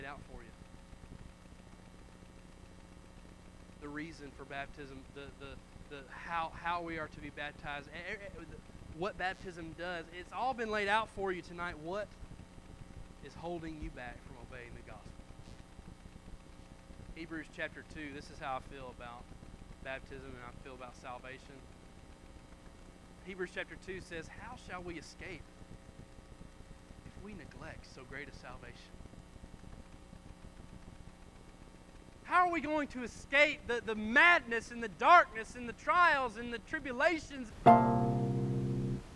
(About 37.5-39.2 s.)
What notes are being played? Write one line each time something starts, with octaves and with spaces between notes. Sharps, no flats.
C2 A#2 E5 F5 A5 C6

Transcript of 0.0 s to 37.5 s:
out for you. The reason for baptism, the, the, the how, how we are to be baptized, what baptism does. It's all been laid out for you tonight. What is holding you back from obeying the gospel? Hebrews chapter 2, this is how I feel about baptism and I feel about salvation. Hebrews chapter 2 says, How shall we escape if we neglect so great a salvation? How are we going to escape the, the madness and the darkness and the trials and the tribulations